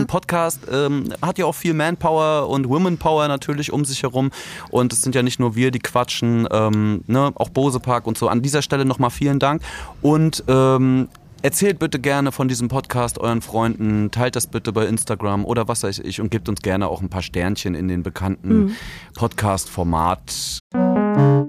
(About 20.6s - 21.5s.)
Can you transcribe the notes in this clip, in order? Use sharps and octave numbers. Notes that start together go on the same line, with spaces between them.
F#3 B3
G#3
C#3 D4